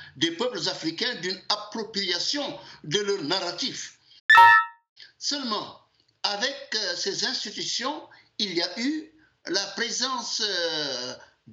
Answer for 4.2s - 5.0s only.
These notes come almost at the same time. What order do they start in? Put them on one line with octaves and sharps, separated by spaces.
A6 A#6 E6 A#5